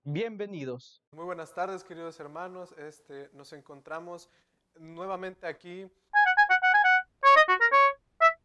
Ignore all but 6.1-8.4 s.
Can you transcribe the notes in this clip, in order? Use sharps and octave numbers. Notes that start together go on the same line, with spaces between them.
G#5
F#5
G#5
F#5
F#5
G#5
F#5
C#5
D#5
F#4
A#4
C#5
E5